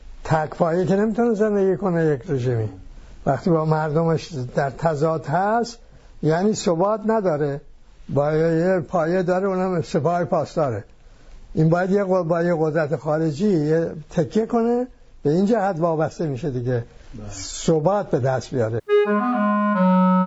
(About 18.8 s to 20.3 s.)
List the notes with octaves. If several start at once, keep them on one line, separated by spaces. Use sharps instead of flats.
G#4
G#3
B3
G#3
F#3